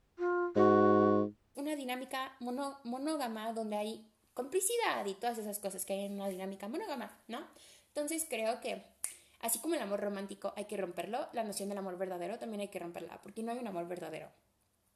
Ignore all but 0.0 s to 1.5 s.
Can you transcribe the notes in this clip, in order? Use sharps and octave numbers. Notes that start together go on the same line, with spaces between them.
F4
G#2 F#4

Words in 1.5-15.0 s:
una dinámica monógama donde hay complicidad y todas esas cosas que hay en una dinámica monógama, ¿no? Entonces creo que Así como el amor romántico hay que romperlo, la noción del amor verdadero también hay que romperla, porque no hay un amor verdadero.